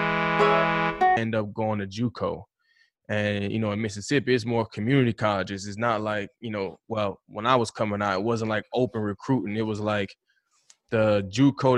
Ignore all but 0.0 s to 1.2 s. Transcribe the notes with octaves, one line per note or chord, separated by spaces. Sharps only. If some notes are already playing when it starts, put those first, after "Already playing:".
Already playing: E3 G#3
G#4 C#5 E5
F#4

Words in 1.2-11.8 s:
ended up going to JUCO. And you know, in Mississippi, it's more community colleges. It's not like you know, well, when I was coming out, it wasn't like open recruiting. It was like the JUCO